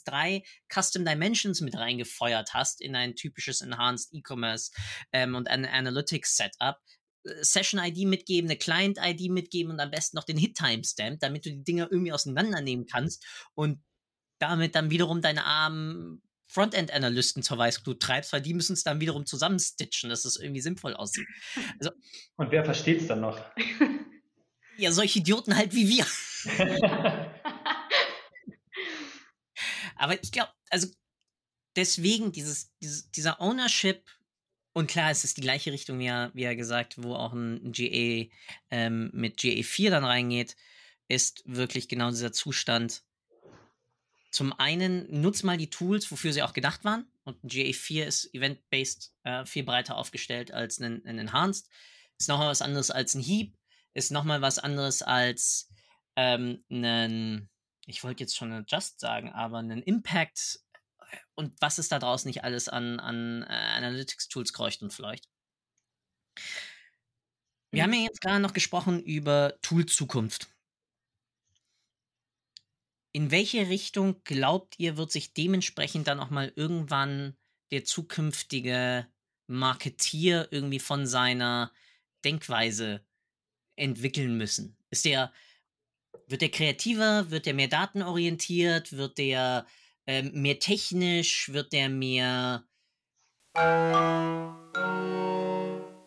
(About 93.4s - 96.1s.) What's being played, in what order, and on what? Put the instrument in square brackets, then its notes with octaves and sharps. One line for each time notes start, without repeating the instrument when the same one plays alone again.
[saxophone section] E3 [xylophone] G#5 F6 G6
[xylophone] F#5 D6
[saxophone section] D#3 F#3 [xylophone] F6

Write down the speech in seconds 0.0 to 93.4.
drei Custom Dimensions mit reingefeuert hast in ein typisches Enhanced E-Commerce ähm, und ein Analytics Setup, Session-ID mitgeben, eine Client-ID mitgeben und am besten noch den Hit-Timestamp, damit du die Dinger irgendwie auseinandernehmen kannst und damit dann wiederum deine armen Frontend-Analysten zur Weißglut treibst, weil die müssen es dann wiederum zusammenstitchen, dass es irgendwie sinnvoll aussieht. Also, und wer versteht es dann noch? Ja, solche Idioten halt wie wir. Aber ich glaube, also deswegen dieses, dieses, dieser Ownership und klar, es ist die gleiche Richtung, wie er, wie er gesagt, wo auch ein GA ähm, mit GA4 dann reingeht, ist wirklich genau dieser Zustand. Zum einen nutzt mal die Tools, wofür sie auch gedacht waren. Und ein GA4 ist event-based äh, viel breiter aufgestellt als ein, ein Enhanced. Ist nochmal was anderes als ein Heap. Ist nochmal was anderes als ähm, ein, ich wollte jetzt schon ein Just sagen, aber ein Impact und was ist da draußen nicht alles an, an äh, Analytics-Tools kreucht und fleucht. Wir haben ja jetzt gerade noch gesprochen über Tool-Zukunft. In welche Richtung glaubt ihr, wird sich dementsprechend dann auch mal irgendwann der zukünftige Marketier irgendwie von seiner Denkweise entwickeln müssen? Ist der, wird der kreativer, wird der mehr datenorientiert, wird der ähm, mehr technisch, wird der mehr,